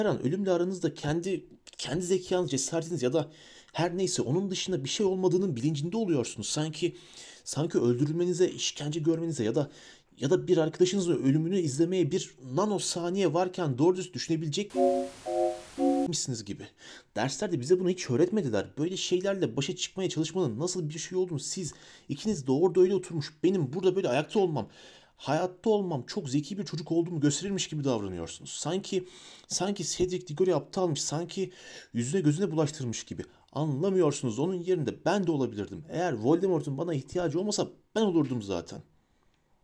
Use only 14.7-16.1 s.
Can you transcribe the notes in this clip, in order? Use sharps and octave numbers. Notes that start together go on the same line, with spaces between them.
C4 F#4 C#5 F5
F4 C5 D#5 F#5
C#4 F4 C5 F#5